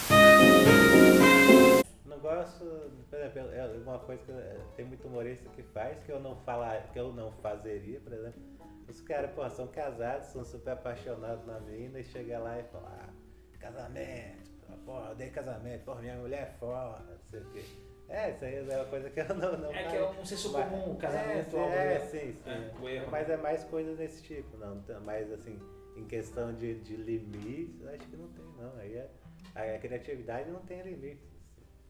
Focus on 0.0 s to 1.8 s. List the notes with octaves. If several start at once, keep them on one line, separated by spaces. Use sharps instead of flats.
C#2 D#5
C#3 F#3 C4 D#4
C#2 A#4
C#3 F#3 C4 D#4
C#3 C5
A3 C4 F#4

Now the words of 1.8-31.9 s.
É, não gosto, por exemplo, é uma coisa que tem muito humorista que faz que eu não falar, que eu não fazeria, por exemplo. Os caras, pô, são casados, são super apaixonados na mina e chega lá e fala, ah, casamento, pô, eu dei casamento, pô, minha mulher é foda, não sei o quê. É, isso aí é uma coisa que eu não. não é que é um senso comum, o casamento. É, é, sim, sim. É, mas é mais coisa desse tipo, não. Mais assim, em questão de, de limites, acho que não tem, não. Aí é a criatividade não tem limites.